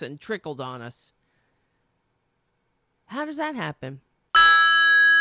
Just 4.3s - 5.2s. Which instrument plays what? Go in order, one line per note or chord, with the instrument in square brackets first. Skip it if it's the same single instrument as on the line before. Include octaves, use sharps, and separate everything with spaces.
[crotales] E6 G#6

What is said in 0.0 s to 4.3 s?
and trickled on us. How does that happen?